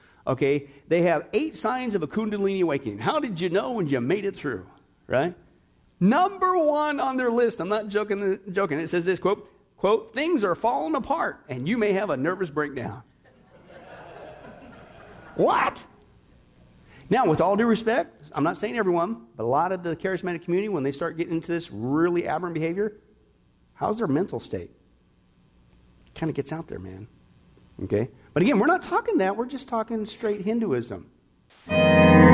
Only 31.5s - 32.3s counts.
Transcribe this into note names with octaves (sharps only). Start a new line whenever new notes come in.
F2 D#3 G#3 B3 D#4 D#5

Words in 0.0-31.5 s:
Okay, they have eight signs of a Kundalini awakening. How did you know when you made it through? Right? Number one on their list, I'm not joking, joking. It says this quote, quote, things are falling apart and you may have a nervous breakdown. What? Now, with all due respect, I'm not saying everyone, but a lot of the charismatic community, when they start getting into this really aberrant behavior, how's their mental state? Kind of gets out there, man. Okay? But again, we're not talking that. We're just talking straight Hinduism.